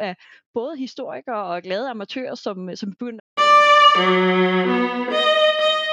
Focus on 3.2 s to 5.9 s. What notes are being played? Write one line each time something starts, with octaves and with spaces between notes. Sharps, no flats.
D5
F#3
B3
D#5
D#5